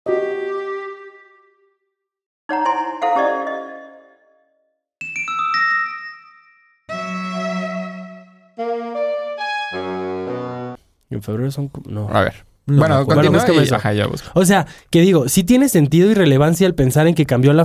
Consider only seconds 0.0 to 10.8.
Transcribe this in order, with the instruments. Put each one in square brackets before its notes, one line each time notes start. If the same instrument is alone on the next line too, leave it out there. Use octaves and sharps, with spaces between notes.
[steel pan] F#4 D#5 [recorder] G4
[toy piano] D#4 C#5 F#5 A#5
E4 C5 G#5 C6
E4 A4 C5 F5 F#5
C#4 G4 C5 D5 D#5
D#5
[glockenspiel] E7
D7
E6
D#6
A#6
A#6
[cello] F#3 E5
[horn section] A#3
D5
G#5
F#2
B2